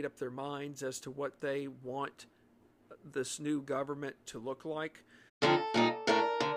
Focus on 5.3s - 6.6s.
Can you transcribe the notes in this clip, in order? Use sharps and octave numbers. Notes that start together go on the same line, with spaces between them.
F2 D3 F3 C4 D#4 A4
A#2 G3 A#3 D#4
A2 A3 D4 A#4
D3